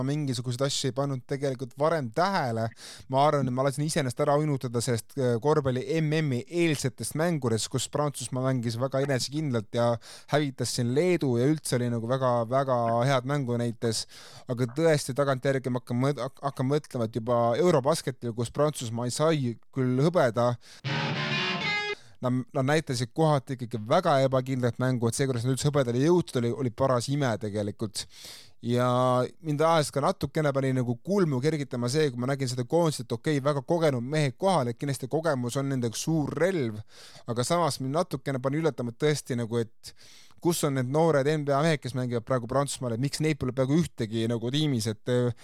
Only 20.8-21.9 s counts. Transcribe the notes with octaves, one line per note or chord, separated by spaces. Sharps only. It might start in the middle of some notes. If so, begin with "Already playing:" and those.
D#2 C#3
D2
F#3 F4
G#4 A4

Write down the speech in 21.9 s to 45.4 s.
nad, nad näitasid kohati ikkagi väga ebakindlat mängu, et see, kuidas nad üldse hõbedale jõudsid, oli, oli paras ime tegelikult. ja mind ajas ka natukene pani nagu kulmu kergitama see, kui ma nägin seda koondist, et okei okay,, väga kogenud mehed kohal, et kindlasti kogemus on nende suur relv, aga samas mind natukene pani üllatama tõesti nagu, et kus on need noored NBA mehed, kes mängivad praegu Prantsusmaal, et miks neid pole peaaegu ühtegi nagu tiimis, et äh,